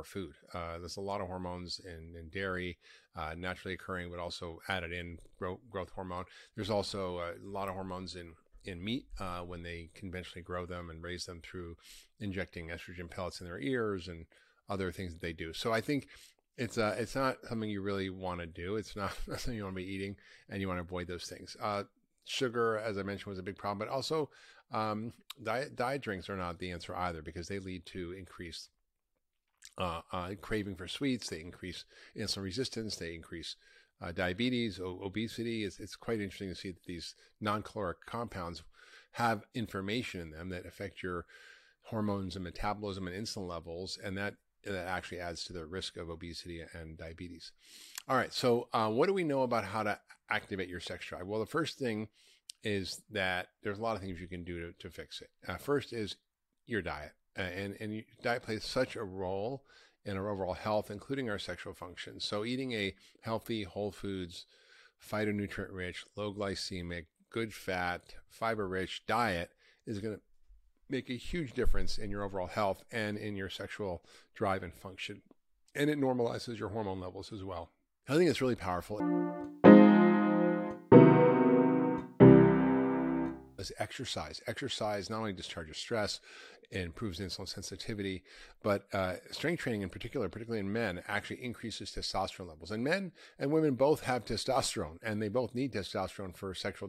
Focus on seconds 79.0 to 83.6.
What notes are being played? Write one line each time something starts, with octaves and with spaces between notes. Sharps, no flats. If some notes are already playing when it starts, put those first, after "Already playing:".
Already playing: F3 D4
F3 G#3 C4 D#4
C3 D#3 F#3 B3 E4
C2 C3 E3 G3